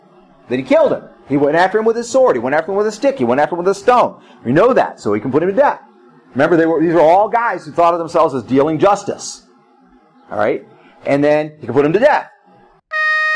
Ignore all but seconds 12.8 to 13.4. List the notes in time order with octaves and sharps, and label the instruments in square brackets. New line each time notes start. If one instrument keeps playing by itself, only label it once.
[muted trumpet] D#5